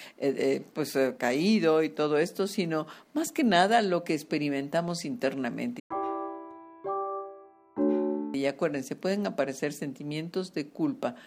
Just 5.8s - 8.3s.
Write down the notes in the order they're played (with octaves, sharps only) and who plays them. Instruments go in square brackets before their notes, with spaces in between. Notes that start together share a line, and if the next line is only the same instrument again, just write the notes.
[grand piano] E4 [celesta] G4 D5 G5 D6
[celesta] G4 D5 G5 D6
[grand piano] A3 [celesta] D4 F#4 C#5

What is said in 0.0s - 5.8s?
eh, pues caído y todo esto, sino más que nada lo que experimentamos internamente.